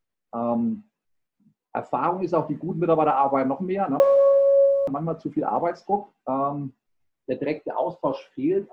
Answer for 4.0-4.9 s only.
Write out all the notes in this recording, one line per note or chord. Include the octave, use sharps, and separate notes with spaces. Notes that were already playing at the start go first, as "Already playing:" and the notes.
Already playing: C#5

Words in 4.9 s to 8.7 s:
manchmal zu viel Arbeitsdruck. Ähm, der direkte Austausch fehlt.